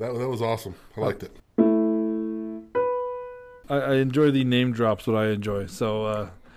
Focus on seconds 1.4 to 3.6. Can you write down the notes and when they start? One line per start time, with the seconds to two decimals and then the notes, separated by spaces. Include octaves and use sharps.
1.58 A3 E4
2.75 B4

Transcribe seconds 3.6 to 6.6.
I, I enjoy the name drops. What I enjoy. So uh,